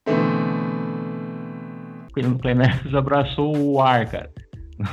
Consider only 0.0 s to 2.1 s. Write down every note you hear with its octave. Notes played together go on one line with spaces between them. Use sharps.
B2 D3 E3 A3 C4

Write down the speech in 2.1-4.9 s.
no Clay Matthews abraçou o ar, cara.